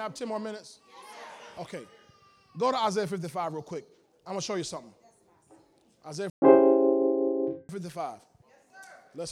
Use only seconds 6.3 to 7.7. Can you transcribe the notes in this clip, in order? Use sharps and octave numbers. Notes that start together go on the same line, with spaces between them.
C#4 E4 G4 G#4 C5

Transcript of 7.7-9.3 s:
55. Let's